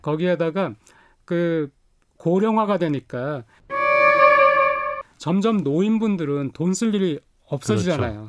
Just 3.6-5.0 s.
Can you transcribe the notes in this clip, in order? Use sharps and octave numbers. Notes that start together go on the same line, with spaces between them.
C#5 D5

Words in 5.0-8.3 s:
점점 노인분들은 돈 쓸 일이 없어지잖아요.